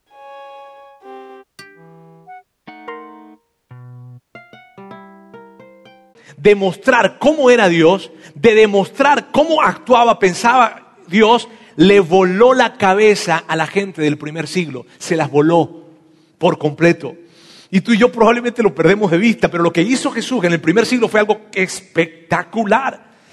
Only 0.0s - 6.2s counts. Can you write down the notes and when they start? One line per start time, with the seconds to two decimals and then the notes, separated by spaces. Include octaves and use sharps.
0.11 C#5 G#5
1.03 C4 G4
1.59 G4
1.76 E3
2.27 F#5
2.67 A3 D#4 F#5
2.88 A#4 A#5 C6
3.71 B2
4.35 F5
4.53 F#5
4.78 G3
4.91 E4
5.34 A#4
5.59 C5
5.85 G5